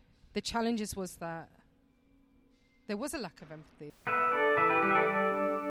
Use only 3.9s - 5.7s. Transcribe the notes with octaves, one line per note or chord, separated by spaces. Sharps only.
B3 B4 E5
D4 A4 D5
E3 B4 E5
G4 B4
G3 G4 B4
E5
A4 D5
G3
D4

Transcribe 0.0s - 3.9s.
the challenges was that there was a lack of empathy.